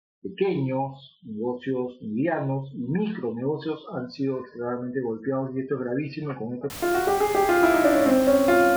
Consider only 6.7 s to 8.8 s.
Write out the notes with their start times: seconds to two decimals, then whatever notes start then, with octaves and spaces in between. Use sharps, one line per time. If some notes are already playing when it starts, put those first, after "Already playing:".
6.82 F4
6.95 F#4
7.07 G4
7.20 G#4
7.35 G4
7.49 F4
7.63 E4
7.74 D#4
7.84 D4
7.95 C#4
8.06 C4
8.27 C#4
8.48 F4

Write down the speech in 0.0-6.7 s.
pequeños, negocios medianos y micronegocios han sido extremadamente golpeados y esto es gravísimo con esto